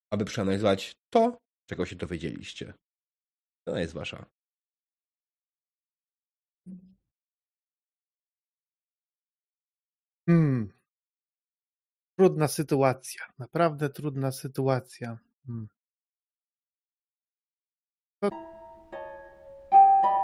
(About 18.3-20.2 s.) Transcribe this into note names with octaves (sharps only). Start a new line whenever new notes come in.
E4 A#5
C#5 D#5 A5
G#4 F#5 G5
D5 D#5 B5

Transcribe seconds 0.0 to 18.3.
aby przeanalizować to, czego się dowiedzieliście. To jest wasza. Hmm. Trudna sytuacja. Naprawdę trudna sytuacja. Hmm. Co